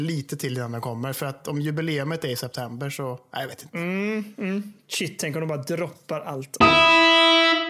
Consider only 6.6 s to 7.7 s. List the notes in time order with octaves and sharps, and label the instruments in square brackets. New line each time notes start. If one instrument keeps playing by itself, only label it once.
[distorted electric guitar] E4 [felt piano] D#6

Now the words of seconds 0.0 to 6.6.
lite till innan den kommer. För att om jubileumet är i september så, nej jag vet inte. Mm, mm. Shit, tänk om de bara droppar allt.